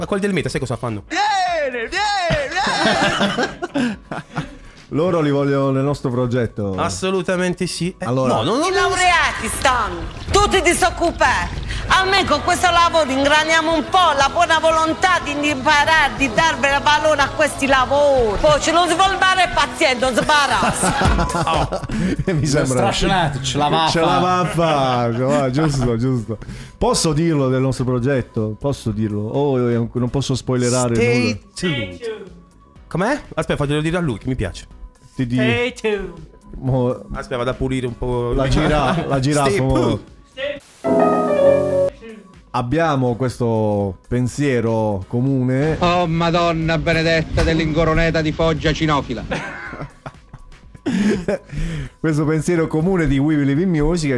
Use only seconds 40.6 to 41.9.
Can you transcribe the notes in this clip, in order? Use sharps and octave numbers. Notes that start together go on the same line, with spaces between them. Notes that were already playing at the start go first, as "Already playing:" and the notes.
C3 F3 G#3 B3 D#4 E5
D#5
D#5
D5
C#5
F#2 C#3 F#3 D5
C#5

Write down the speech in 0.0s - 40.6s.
Ma quelli del Meta, sai cosa fanno? Loro li vogliono nel nostro progetto. Assolutamente sì. Eh, Allora- no, non, non, I laureati stanno tutti disoccupati. Almeno con questo lavoro ingraniamo un po' la buona volontà di imparare, di dare valore a questi lavori. Poi ci non si vuole dare paziente, non si imbarazza. Mi sembra. strascinato, ce la va a Ce la va a fare, giusto, giusto. Posso dirlo del nostro progetto? Posso dirlo? Oh, non posso spoilerare Stay nulla. tuned. Com'è? Aspetta, faglielo dire a lui che mi piace. Ti dico. Mo- Aspetta, vado a pulire un po'. la, gira- la giraffa.